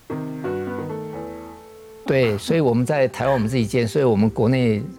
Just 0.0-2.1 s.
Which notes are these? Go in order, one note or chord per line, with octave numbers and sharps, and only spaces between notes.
C3 D#3
G2 F#4
B3
D#3
A3
E2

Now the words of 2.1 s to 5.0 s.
对，所以我们在台湾我们自己建，所以我们国内